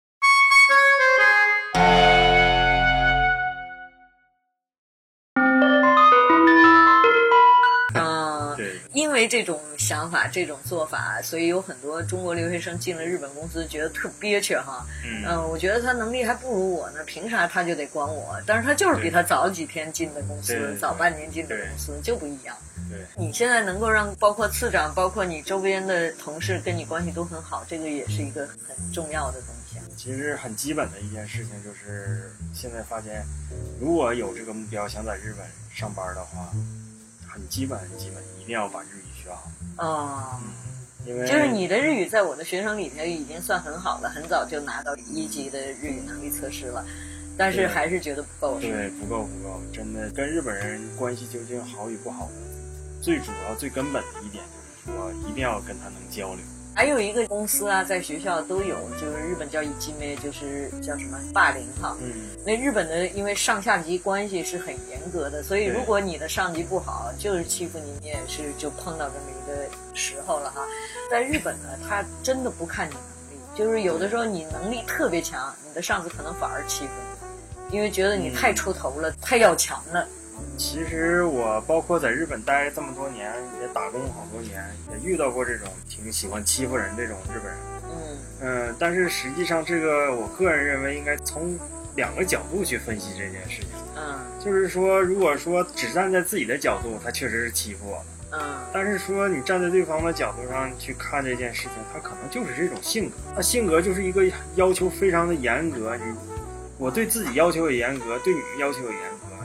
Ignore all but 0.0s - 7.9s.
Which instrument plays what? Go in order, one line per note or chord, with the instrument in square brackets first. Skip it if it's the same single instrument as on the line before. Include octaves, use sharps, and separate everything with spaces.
[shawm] C#6
C#6
C#5
C5
G#4
[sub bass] F1 [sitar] F2 [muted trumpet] F#5
[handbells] C4
D5
C6
D#6
B4
E4
A6
E6
C6
A#4
B5
F#6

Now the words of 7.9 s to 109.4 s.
啊，对因为这种想法、这种做法，所以有很多中国留学生进了日本公司，觉得特憋屈哈。嗯嗯，我觉得他能力还不如我呢，凭啥他就得管我？但是他就是比他早几天进的公司早半年进的公司就不一样。对你现在能够让包括次长，包括你周边的同事跟你关系都很好，这个也是一个很重要的东西啊。其实很基本的一件事情就是，现在发现，如果有这个目标想在日本上班的话，很基本很基本，一定要把日语学好。哦，因为就是你的日语在我的学生里头已经算很好了，很早就拿到一级的日语能力测试了，但是还是觉得不够？对不够不够，真的跟日本人关系究竟好与不好，最主要最根本的一点就是说，一定要跟他能交流。还有一个公司啊，在学校都有，就是日本叫一级妹，就是叫什么霸凌哈。嗯，那日本的因为上下级关系是很严格的，所以如果你的上级不好，就是欺负你，你也是就碰到这么一个时候了哈。在日本呢，他真的不看你能力，就是有的时候你能力特别强，你的上司可能反而欺负你，因为觉得你太出头了，太要强了。其实我包括在日本待这么多年，也打工好多年，也遇到过这种挺喜欢欺负人这种日本人。嗯嗯，但是实际上这个我个人认为应该从两个角度去分析这件事情。嗯就是说，如果说只站在自己的角度，他确实是欺负我了。嗯但是说你站在对方的角度上去看这件事情，他可能就是这种性格，他性格就是一个要求非常的严格。你，我对自己要求也严格，对你们要求也严格，